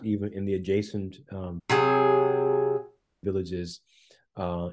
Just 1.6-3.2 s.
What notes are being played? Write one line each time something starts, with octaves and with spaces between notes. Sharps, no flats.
C3 F#3 G#4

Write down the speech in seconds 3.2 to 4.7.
villages uh,